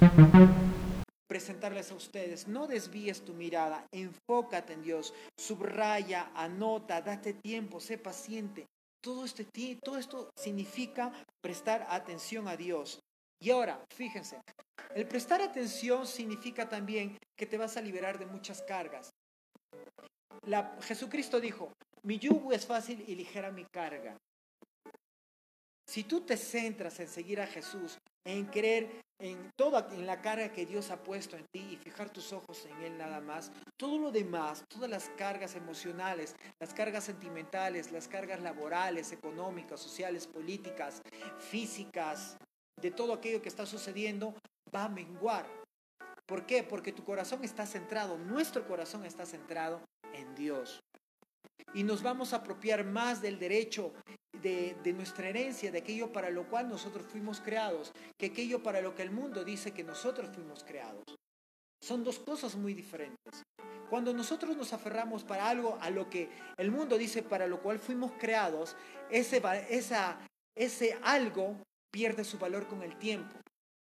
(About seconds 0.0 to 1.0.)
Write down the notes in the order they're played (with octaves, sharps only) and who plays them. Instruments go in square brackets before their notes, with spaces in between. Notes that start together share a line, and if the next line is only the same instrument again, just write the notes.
[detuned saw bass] F3
D#3
F#3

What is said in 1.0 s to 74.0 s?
presentarles a ustedes. No desvíes tu mirada, enfócate en Dios, subraya, anota, date tiempo, sé paciente. Todo, este, todo esto significa prestar atención a Dios. Y ahora, fíjense, el prestar atención significa también que te vas a liberar de muchas cargas. Jesucristo dijo, mi yugo es fácil y ligera mi carga. Si tú te centras en seguir a Jesús, en creer en toda en la carga que Dios ha puesto en ti y fijar tus ojos en Él nada más, todo lo demás, todas las cargas emocionales, las cargas sentimentales, las cargas laborales, económicas, sociales, políticas, físicas, de todo aquello que está sucediendo, va a menguar. ¿Por qué? Porque tu corazón está centrado, nuestro corazón está centrado en Dios. Y nos vamos a apropiar más del derecho de, nuestra herencia, de aquello para lo cual nosotros fuimos creados, que aquello para lo que el mundo dice que nosotros fuimos creados. Son dos cosas muy diferentes. Cuando nosotros nos aferramos para algo a lo que el mundo dice para lo cual fuimos creados, ese, esa, ese algo pierde su valor con el tiempo.